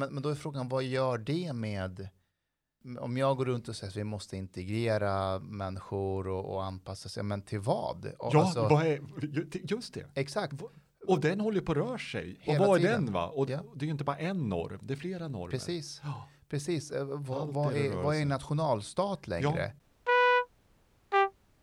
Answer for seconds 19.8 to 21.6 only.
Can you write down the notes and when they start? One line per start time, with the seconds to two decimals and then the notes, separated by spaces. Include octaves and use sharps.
20.08 B4
21.13 G4